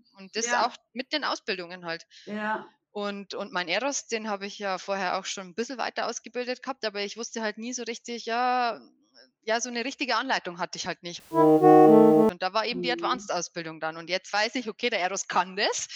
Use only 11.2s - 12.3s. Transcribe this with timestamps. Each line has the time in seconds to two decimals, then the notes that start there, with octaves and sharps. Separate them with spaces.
11.34 D#3 E4
11.60 D#3 F#4
11.87 A3
12.14 A3